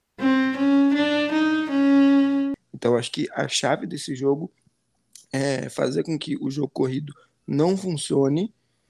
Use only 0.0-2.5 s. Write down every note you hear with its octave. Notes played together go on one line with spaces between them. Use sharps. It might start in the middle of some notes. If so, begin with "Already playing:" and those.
C4
C#4
D4
D#4
C#4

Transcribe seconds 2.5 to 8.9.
Então acho que a chave desse jogo é fazer com que o jogo corrido não funcione